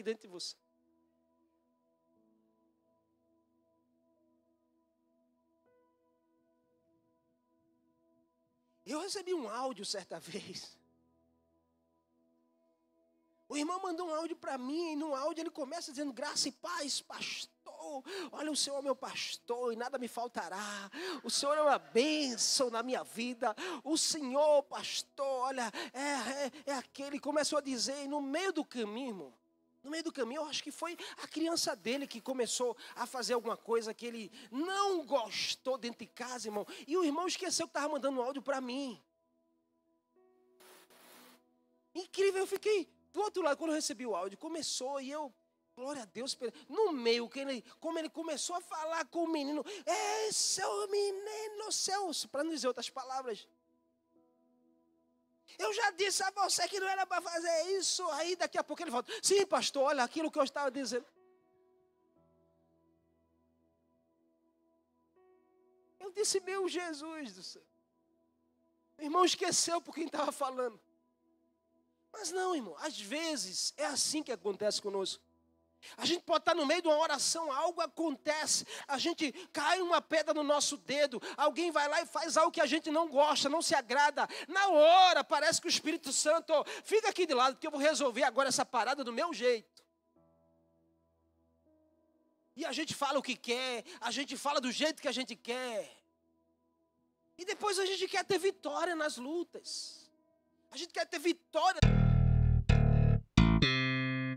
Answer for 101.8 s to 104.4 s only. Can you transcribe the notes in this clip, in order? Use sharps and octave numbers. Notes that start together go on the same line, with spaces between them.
D#1
D1
A1
C3